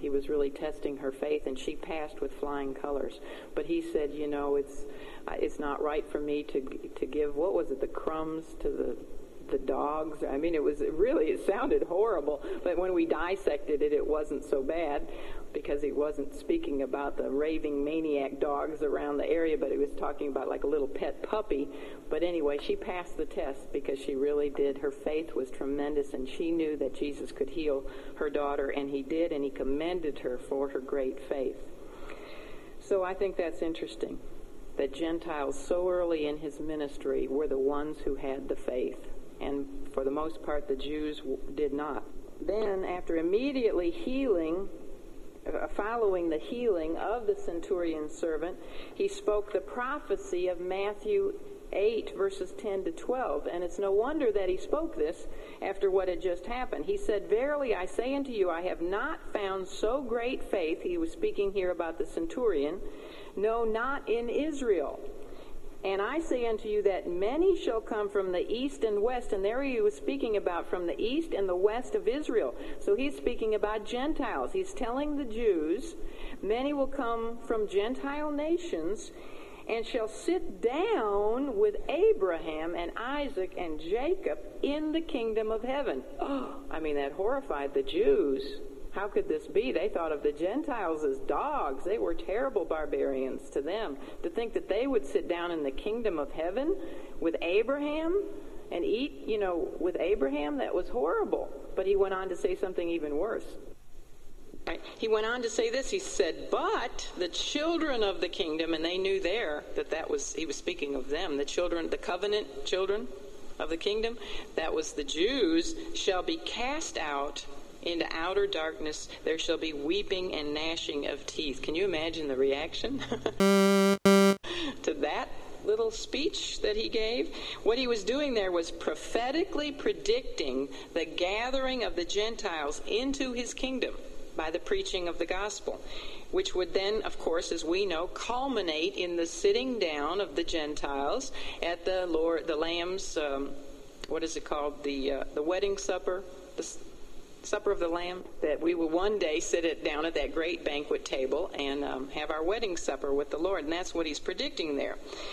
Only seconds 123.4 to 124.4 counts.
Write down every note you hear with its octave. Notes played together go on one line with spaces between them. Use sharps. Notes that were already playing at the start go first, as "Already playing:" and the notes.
Already playing: G3
G3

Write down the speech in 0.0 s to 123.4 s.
He was really testing her faith, and she passed with flying colors. But he said, you know, it's it's not right for me to to give what was it, the crumbs to the the dogs. I mean, it was it really it sounded horrible, but when we dissected it, it wasn't so bad because he wasn't speaking about the raving maniac dogs around the area, but he was talking about like a little pet puppy. But anyway, she passed the test because she really did. Her faith was tremendous, and she knew that Jesus could heal her daughter, and he did, and he commended her for her great faith. So I think that's interesting. That Gentiles so early in his ministry were the ones who had the faith. And for the most part, the Jews did not. Then, after immediately healing, uh, following the healing of the centurion's servant, he spoke the prophecy of Matthew 8, verses 10 to 12. And it's no wonder that he spoke this after what had just happened. He said, Verily I say unto you, I have not found so great faith. He was speaking here about the centurion. No, not in Israel. And I say unto you that many shall come from the east and west. And there he was speaking about from the east and the west of Israel. So he's speaking about Gentiles. He's telling the Jews, many will come from Gentile nations and shall sit down with Abraham and Isaac and Jacob in the kingdom of heaven. Oh, I mean, that horrified the Jews. How could this be? They thought of the Gentiles as dogs. They were terrible barbarians to them. To think that they would sit down in the kingdom of heaven with Abraham and eat, you know, with Abraham, that was horrible. But he went on to say something even worse. He went on to say this. He said, "But the children of the kingdom, and they knew there that that was he was speaking of them, the children, the covenant children of the kingdom, that was the Jews, shall be cast out into outer darkness. There shall be weeping and gnashing of teeth." Can you imagine the reaction